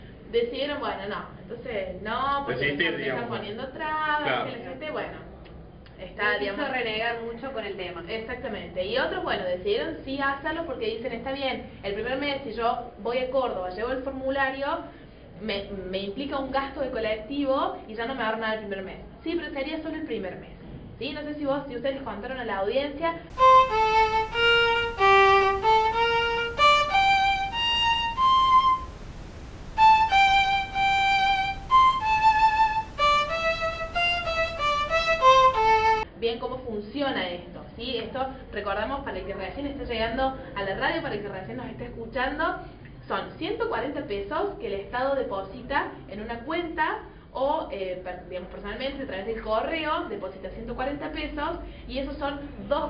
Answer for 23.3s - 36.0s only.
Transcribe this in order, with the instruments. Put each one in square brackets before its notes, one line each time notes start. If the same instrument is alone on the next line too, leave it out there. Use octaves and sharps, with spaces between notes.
[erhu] C5
A4
A#4
G4
A4
A#4
D5
G5
A#5
C6
A5
G5
G5
C6
A5
D5
E5
F5
E5
D5
E5
C5
A4